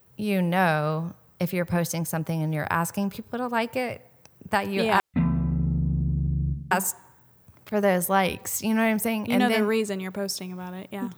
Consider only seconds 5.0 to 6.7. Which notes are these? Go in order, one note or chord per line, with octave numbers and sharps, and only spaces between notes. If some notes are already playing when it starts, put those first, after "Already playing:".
C#2 E3 A3 B3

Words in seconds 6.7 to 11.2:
ask for those likes you know what i'm saying You and know then the reason you're posting about it, yeah.